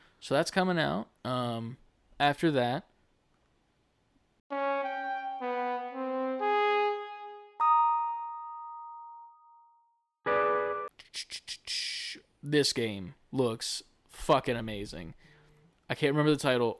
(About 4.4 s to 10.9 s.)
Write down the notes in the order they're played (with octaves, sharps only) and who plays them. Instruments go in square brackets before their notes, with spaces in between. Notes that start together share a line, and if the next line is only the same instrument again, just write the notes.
[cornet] C#4
G5
B3
C4
G#4
[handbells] A#5 D#6
[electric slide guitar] G#4 B4 D5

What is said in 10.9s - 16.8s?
this game looks fucking amazing. I can't remember the title.